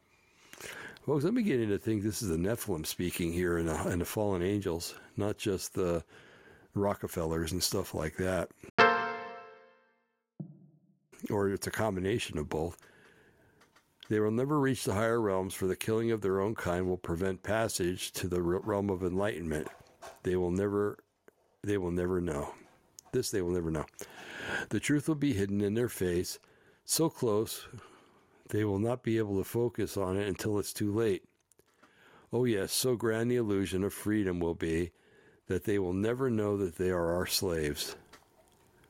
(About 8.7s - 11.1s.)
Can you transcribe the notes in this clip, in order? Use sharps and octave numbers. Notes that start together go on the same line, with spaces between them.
A#3 A4 C5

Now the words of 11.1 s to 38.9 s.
or it's a combination of both. They will never reach the higher realms, for the killing of their own kind will prevent passage to the realm of enlightenment. They will never, they will never know. This they will never know. The truth will be hidden in their face, so close they will not be able to focus on it until it's too late. Oh, yes, so grand the illusion of freedom will be that they will never know that they are our slaves.